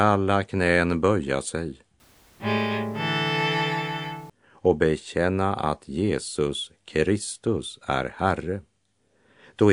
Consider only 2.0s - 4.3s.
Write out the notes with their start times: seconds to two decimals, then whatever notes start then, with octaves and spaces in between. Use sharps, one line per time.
2.41 A2 G3 G#3
2.94 D3 E3 A4